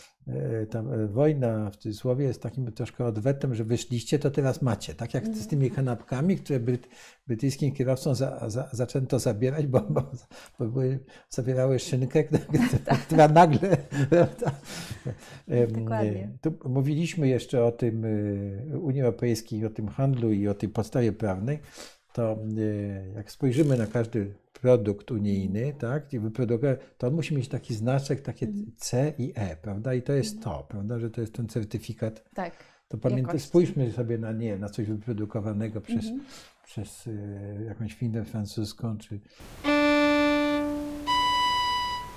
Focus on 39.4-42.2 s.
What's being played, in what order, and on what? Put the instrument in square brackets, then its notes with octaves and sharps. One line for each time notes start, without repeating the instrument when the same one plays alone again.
[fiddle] D4
B5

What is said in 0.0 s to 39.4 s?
E, ta e, wojna w cudzysłowie jest takim troszkę odwetem, że wyszliście, to teraz macie. Tak jak z tymi kanapkami, które bryt, brytyjskim kierowcom za, za, zaczęto zabierać, bo, bo, bo były, zabierały szynkę, która nagle. Dokładnie. Tu mówiliśmy jeszcze o tym e, Unii Europejskiej, o tym handlu i o tej podstawie prawnej to jak spojrzymy na każdy produkt unijny, tak, to on musi mieć taki znaczek, takie mhm. C i E, prawda? I to jest mhm. to, prawda, że to jest ten certyfikat. Tak. To pamiętaj, spójrzmy sobie na nie, na coś wyprodukowanego przez, mhm przez y, jakąś firmę francuską, czy,